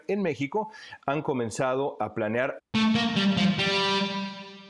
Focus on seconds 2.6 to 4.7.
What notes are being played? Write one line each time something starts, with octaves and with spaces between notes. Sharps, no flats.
A3
A#3
G3
F3
G3